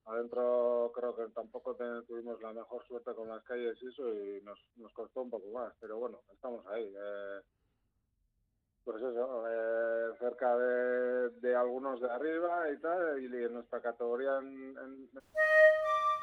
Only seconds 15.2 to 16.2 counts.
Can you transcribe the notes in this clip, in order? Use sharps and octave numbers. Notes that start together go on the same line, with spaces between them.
D#5
D6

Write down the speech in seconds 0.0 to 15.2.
Adentro creo que tampoco tuvimos la mejor suerte con las calles y eso, y nos, nos costó un poco más. Pero bueno, estamos ahí. Eh, pues eso, eh, cerca de, algunos de arriba y tal, y en nuestra categoría en,